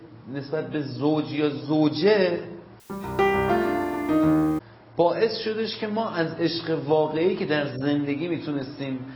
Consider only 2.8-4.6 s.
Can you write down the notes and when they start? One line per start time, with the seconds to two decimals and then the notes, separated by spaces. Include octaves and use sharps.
2.90 G3
3.03 C2
3.19 G3 G4
3.34 C2
3.48 A3 F4
3.64 D4
3.78 D4
3.93 D4
4.08 D#3 D#4
4.23 D#2